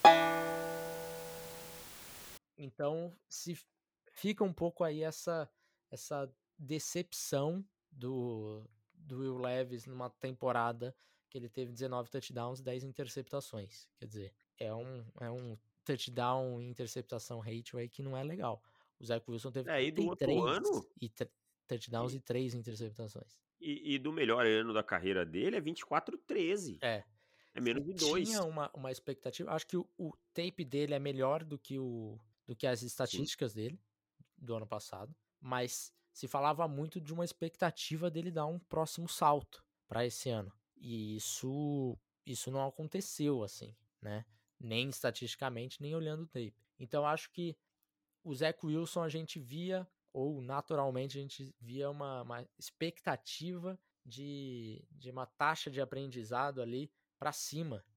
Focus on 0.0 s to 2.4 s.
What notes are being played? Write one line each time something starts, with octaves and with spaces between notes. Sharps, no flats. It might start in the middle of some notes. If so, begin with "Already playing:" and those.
E3 D4 G#5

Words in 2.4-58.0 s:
então, se fica um pouco aí essa, essa decepção do, do Will Levis numa temporada que ele teve 19 touchdowns e 10 interceptações. Quer dizer, é um, é um touchdown e interceptação ratio aí que não é legal. O Zach Wilson teve é, e do outro ano? E touchdowns e, e 3 interceptações. E, e, do melhor ano da carreira dele é 24-13. É. É menos de 2. Tinha uma, uma expectativa. Acho que o, o, tape dele é melhor do que, o, do que as estatísticas Sim. dele do ano passado. Mas se falava muito de uma expectativa dele dar um próximo salto para esse ano. E isso isso não aconteceu assim, né? Nem estatisticamente, nem olhando o tape. Então acho que o Zach Wilson a gente via, ou naturalmente a gente via uma, uma expectativa de, de uma taxa de aprendizado ali para cima.